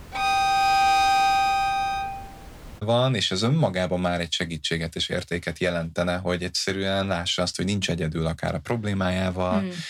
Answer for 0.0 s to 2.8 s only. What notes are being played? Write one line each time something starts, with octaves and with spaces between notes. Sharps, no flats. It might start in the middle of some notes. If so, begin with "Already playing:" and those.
G5 D#6